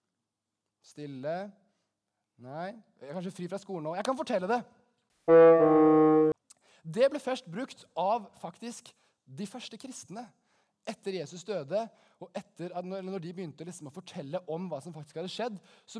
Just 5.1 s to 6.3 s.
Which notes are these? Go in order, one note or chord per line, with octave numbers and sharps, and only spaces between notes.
E3
D#3